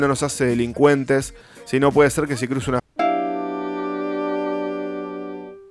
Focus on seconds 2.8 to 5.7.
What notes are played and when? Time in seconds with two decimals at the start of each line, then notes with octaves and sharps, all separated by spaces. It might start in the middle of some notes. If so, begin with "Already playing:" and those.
2.99 F#3 B3 D4 E4 G4 F5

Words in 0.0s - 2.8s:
no nos hace delincuentes. Si no puede ser que si cruzo una